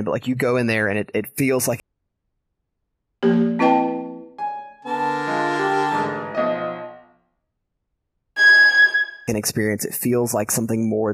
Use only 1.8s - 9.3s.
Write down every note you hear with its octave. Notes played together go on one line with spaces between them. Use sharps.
F3 A#3 G4
C4 E4 B4 D#5 G5 A5
G#5
D3 B3 A#4 A5
G#3 F4
G4
A1 G#2 E3
B1 F3 D#5
G#6